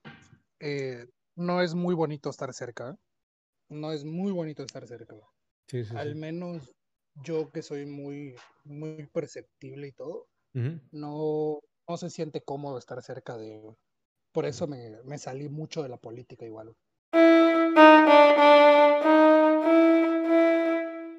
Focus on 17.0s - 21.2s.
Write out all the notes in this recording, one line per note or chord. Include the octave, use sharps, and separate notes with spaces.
E4
D#4
D4
D4
D#4
E4
E4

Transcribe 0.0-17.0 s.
Eh, no es muy bonito estar cerca, ¿eh? No es muy bonito estar cerca, güey. Al menos yo que soy muy, muy perceptible y todo, no, no se siente cómodo estar cerca de... Por eso me, me salí mucho de la política igual.